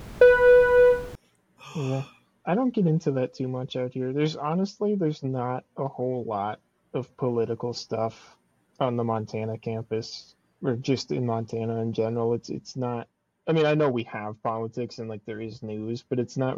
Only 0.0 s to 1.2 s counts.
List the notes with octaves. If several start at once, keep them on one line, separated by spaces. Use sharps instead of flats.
B4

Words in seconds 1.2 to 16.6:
Yeah. I don't get into that too much out here. There's honestly, there's not a whole lot of political stuff on the Montana campus or just in Montana in general. It's it's not. I mean, I know we have politics and like there is news, but it's not